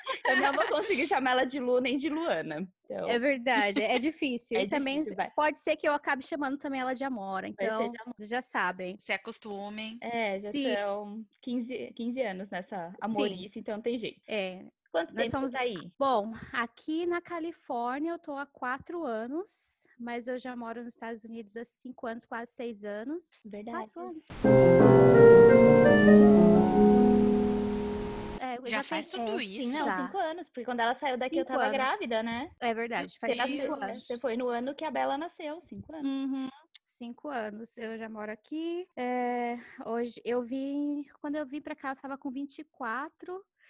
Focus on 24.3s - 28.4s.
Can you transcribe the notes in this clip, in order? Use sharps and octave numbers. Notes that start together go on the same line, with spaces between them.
C2 C5
F3
C2 B4
A#2
D2 A#4
F#3
A#3 C5
D3
G#2 D5
G#3
D#5
C#4 F5
E5
F3
F#2 F#5
G#3
B3